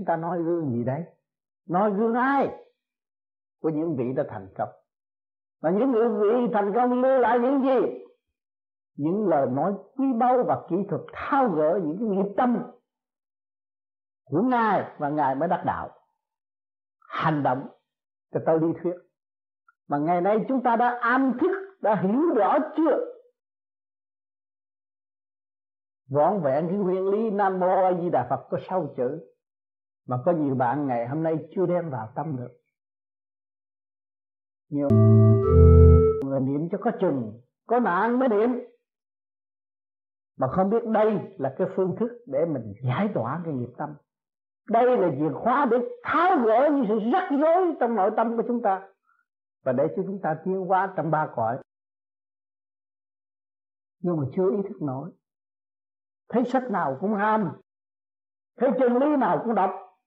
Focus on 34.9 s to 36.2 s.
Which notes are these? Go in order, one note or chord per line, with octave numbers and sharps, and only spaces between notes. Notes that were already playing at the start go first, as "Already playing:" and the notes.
Already playing: A2 A3 G4
E2 C3 E3 A4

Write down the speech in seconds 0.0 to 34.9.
ta nói gương gì đấy? Nói gương ai? Của những vị đã thành công. Và những vị thành công lưu lại những gì? Những lời nói quý báu và kỹ thuật thao gỡ những cái nghiệp tâm của ngài và ngài mới đắc đạo. Hành động cho tôi đi thuyết. Mà ngày nay chúng ta đã am thức đã hiểu rõ chưa? Võn vẹn cái nguyên lý nam mô a di đà phật có sáu chữ, mà có nhiều bạn ngày hôm nay chưa đem vào tâm được. Nhiều